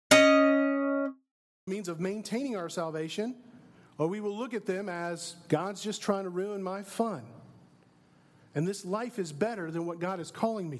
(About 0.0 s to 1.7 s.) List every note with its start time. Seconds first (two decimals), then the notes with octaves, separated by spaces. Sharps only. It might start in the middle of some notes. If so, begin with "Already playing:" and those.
0.11 C#4 D#5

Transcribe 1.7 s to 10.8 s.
means of maintaining our salvation, or we will look at them as God's just trying to ruin my fun. And this life is better than what God is calling me